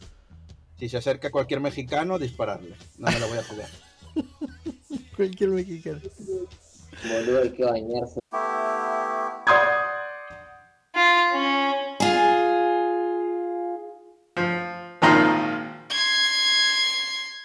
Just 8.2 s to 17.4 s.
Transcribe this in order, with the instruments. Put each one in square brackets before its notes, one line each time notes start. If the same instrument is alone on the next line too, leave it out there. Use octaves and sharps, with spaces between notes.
[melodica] A3 B3 E4 G4
[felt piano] D5 F#5 C6 D#6 G6 G#6
[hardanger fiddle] F4
C#4
[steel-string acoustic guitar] F4 G#4
[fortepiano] F3
G#1 A#2 D#3 F3 A#5 C6
[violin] C6 G#6